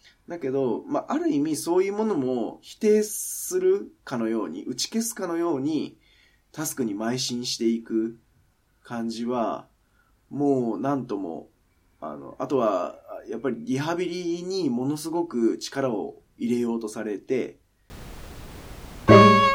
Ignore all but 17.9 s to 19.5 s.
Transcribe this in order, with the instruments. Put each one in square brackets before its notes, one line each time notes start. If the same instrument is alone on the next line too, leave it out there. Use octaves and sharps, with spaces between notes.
[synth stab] A2 G3 G#3 [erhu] C#5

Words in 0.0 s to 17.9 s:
だけど、まあ、ある意味そういうものも否定するかのように、打ち消すかのように、タスクに邁進していく感じは、もうなんとも、あの、あとは、やっぱりリハビリにものすごく力を入れようとされて、